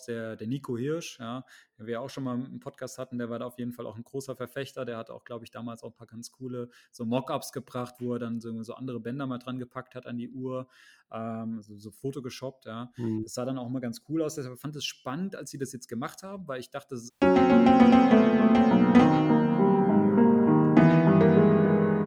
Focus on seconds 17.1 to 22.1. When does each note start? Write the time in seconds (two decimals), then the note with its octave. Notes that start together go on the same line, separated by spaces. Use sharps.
17.22 F#3 C#4
17.36 C4
17.50 A#2 C#4
17.66 C4
17.80 A#2 B3
17.92 C4
18.11 A3 B3
18.40 A3
18.55 C4
18.70 B1
18.95 B3
18.99 D#3 C4
19.30 A#3
19.59 G3
19.89 G#2
20.17 A#3
20.47 D#3
20.77 E3 B3
21.07 G2
21.21 A#3
21.36 G#3
21.65 G#3